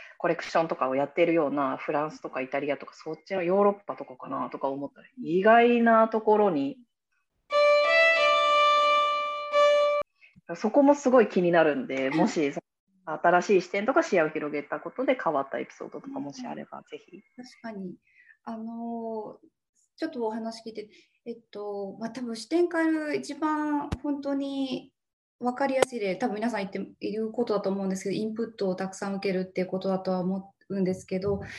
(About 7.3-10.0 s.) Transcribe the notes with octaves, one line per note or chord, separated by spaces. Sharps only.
D5
E5
D5
D5